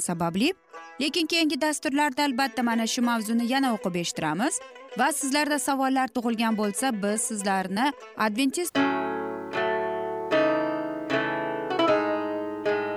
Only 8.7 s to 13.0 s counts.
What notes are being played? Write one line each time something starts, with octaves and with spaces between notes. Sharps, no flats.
A2 F#3 A3 C#4
A2 F#3 A3
C#3 E3 A3 D#4
C#3 E3 A3
F#4
E4
A2 G#3 D#4
A2 G#3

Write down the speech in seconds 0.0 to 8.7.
sababli. Lekin keyingi dasturlarda albatta mana shu mavzuni yana o'qib eshittiramiz. Va sizlarda savollar tug'ilgan bo'lsa biz sizlarni adventis